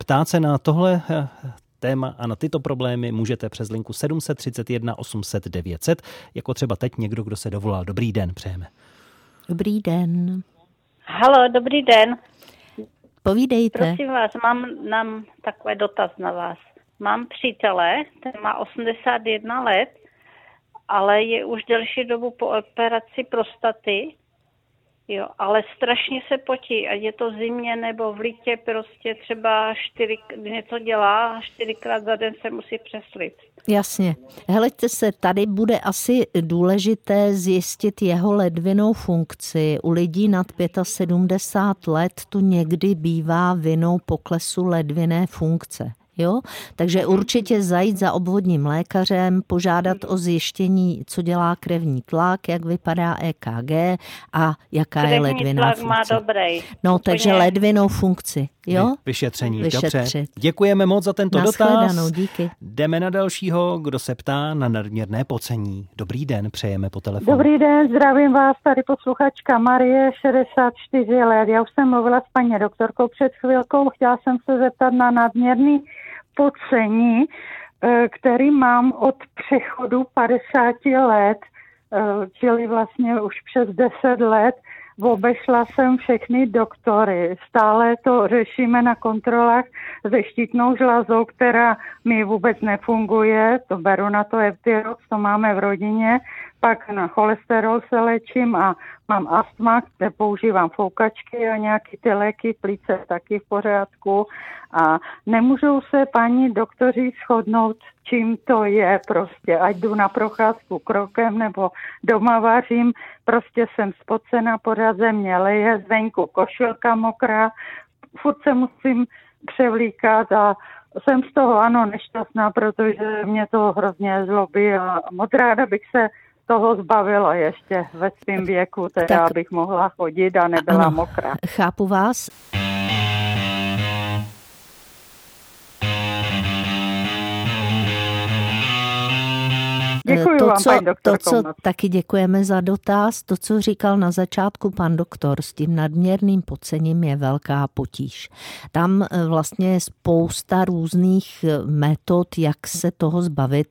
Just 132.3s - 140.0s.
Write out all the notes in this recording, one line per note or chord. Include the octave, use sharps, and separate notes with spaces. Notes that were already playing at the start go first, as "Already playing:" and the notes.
G2
A2
G#2
G2
G#2
G#2
G#2
G2
G2
G2
G#2
A#2
A2
G#2
A2
G2
G#2
A2
G#2
A2
C3
B2
C3
C3
C3